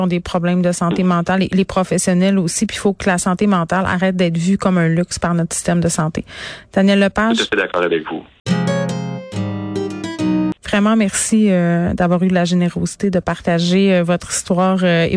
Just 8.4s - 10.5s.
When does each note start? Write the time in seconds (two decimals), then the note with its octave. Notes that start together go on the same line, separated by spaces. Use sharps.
8.46 C3 F3 G#3 C5
8.67 C#5
8.89 C5
9.32 G#2 D#3 G3
9.76 G4
9.90 F4
10.04 E4
10.19 E2 B2 F#3 D#4